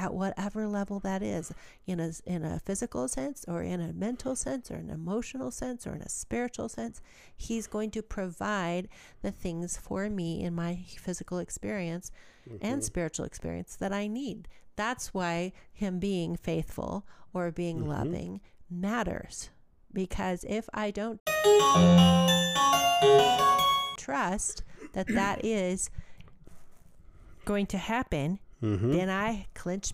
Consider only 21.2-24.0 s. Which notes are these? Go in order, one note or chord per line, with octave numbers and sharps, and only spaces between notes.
D#5
G#4
C#4
F2
C4
A5
C#4
F5
C#3
B3
C#5
C#6